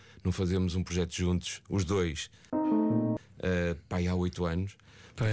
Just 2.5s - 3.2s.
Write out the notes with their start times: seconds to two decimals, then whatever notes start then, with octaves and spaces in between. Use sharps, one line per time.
2.53 C4 D#4
2.72 A3
2.90 A#2